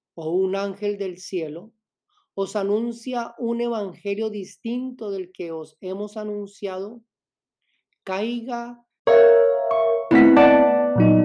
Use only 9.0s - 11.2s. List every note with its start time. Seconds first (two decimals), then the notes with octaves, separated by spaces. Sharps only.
9.07 A#4 C#5 E5 F5
9.71 C#6
10.11 A3 B3 C4 E4 F#5 B6
10.36 D5 F#5 A5
10.96 A#2 F#3 D#4